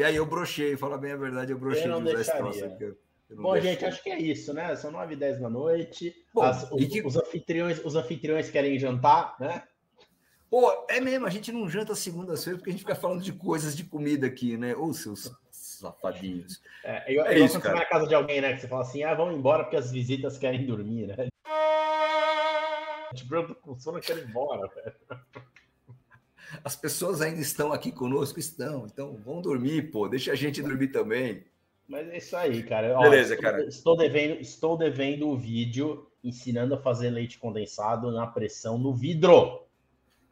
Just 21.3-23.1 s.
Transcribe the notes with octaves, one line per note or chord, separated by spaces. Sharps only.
D#4 D#5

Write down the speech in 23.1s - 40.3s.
Tipo, eu tô com sono, quero ir embora, velho. As pessoas ainda estão aqui conosco? Estão. Então, vão dormir, pô. Deixa a gente dormir também. Mas é isso aí, cara. Beleza, estou, cara. Estou devendo, estou devendo o vídeo ensinando a fazer leite condensado na pressão no vidro.